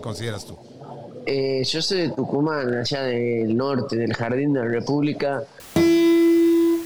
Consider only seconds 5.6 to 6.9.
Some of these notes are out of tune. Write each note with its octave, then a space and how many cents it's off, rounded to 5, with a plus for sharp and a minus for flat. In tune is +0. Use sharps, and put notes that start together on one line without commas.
E4 +30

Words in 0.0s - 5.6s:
consideras tú? Eh, yo soy de Tucumán, allá del norte, del Jardín de la República,